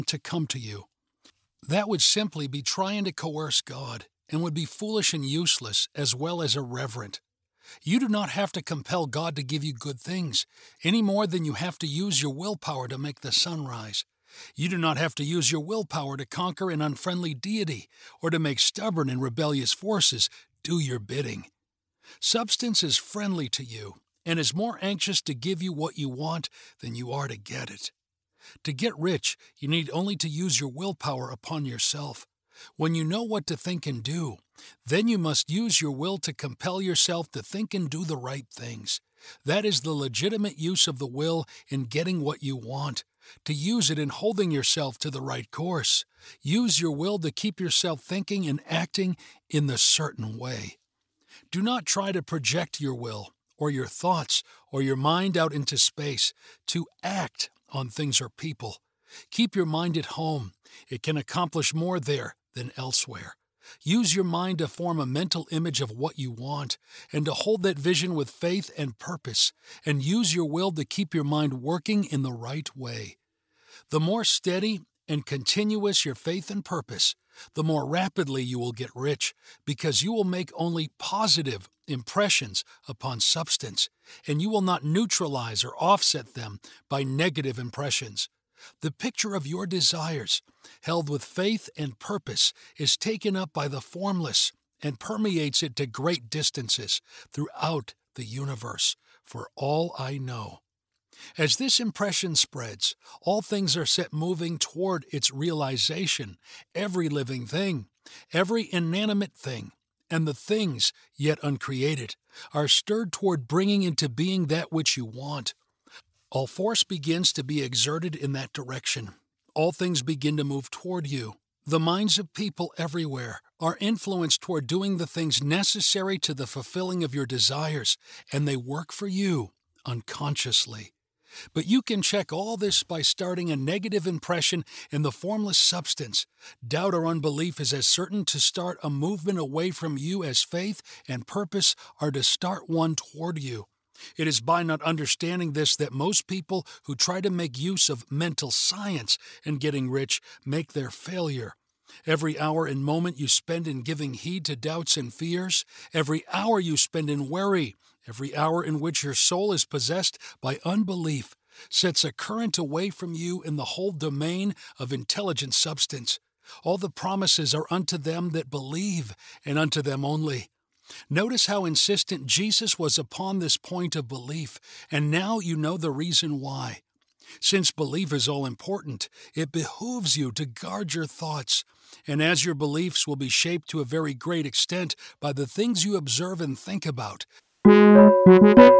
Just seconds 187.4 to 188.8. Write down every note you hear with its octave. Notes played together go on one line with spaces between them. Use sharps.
G#3 F#4
C#5 B5
F#3 F#4
G#3
B3 C#5 B5